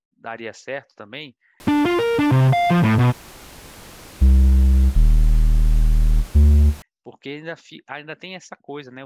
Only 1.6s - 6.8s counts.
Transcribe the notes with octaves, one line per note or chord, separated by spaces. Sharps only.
D4
F4
A#4
D4
C3
F5
F3
A2
B2
C2
D#1
D2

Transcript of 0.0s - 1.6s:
daria certo também,